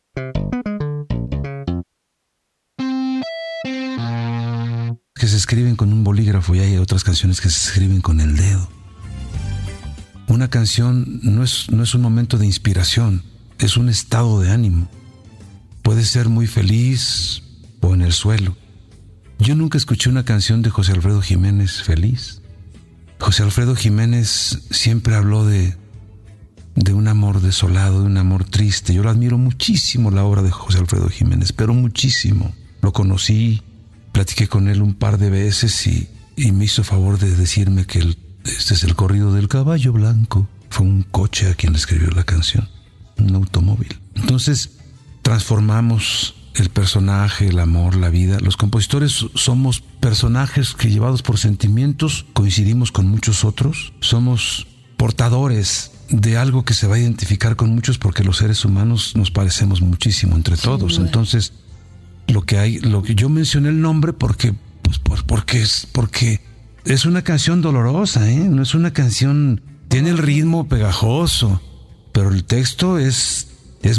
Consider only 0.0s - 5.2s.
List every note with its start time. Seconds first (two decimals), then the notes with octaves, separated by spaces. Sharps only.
0.17 C3
0.35 G1
0.52 B3
0.66 G#3
0.80 D3
1.10 A#1
1.32 C#2
1.44 C#3
1.67 F2
2.79 C4
3.22 E5
3.65 C4
3.98 A#2